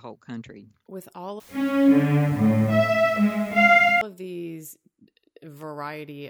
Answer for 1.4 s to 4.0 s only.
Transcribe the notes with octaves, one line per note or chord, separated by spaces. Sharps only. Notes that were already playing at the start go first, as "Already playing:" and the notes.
C#4
D3
A2
E5
G#3
F5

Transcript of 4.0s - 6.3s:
of these variety